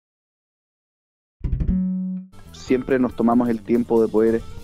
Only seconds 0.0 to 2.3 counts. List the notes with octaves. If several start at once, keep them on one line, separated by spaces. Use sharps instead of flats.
C#3
C3
D#3
F#3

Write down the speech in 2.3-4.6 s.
siempre nos tomamos el tiempo de poder